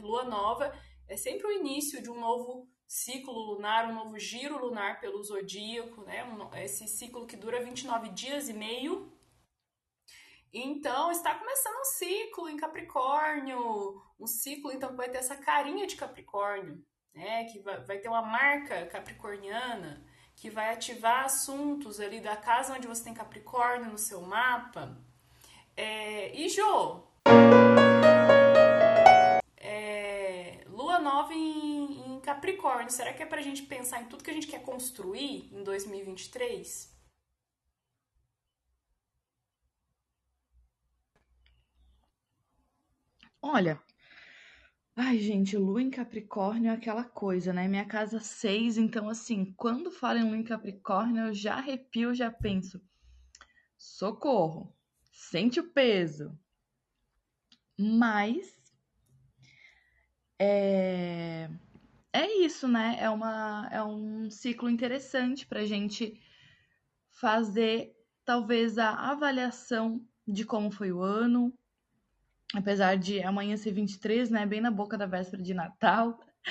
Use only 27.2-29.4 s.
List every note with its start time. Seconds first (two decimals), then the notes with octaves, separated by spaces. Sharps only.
27.26 A#2 A#3 C#4 A#4
27.52 B4
27.77 C#5
28.03 D#5
28.29 C#5
28.55 D#5
28.81 E5
28.96 E5
29.06 F#5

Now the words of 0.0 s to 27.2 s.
Lua nova é sempre o início de um novo ciclo lunar, um novo giro lunar pelo zodíaco, né? esse ciclo que dura 29 dias e meio, então, está começando um ciclo em Capricórnio, um ciclo então que vai ter essa carinha de Capricórnio, né? Que vai, vai ter uma marca capricorniana que vai ativar assuntos ali da casa onde você tem Capricórnio no seu mapa. É, e Jô,